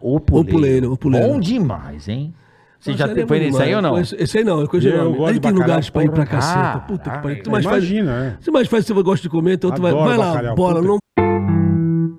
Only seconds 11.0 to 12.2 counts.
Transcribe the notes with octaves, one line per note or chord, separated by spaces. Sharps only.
G2 F4 A4
E3